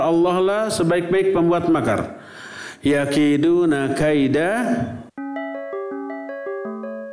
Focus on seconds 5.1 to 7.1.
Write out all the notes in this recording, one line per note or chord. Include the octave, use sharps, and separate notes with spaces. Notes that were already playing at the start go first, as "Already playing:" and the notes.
C#4
E5
C#5
G4
C#4
E5
C#5
G4
A3
C#5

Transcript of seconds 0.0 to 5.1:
Allah lah sebaik-baik pembuat makar. Yakiduna kaida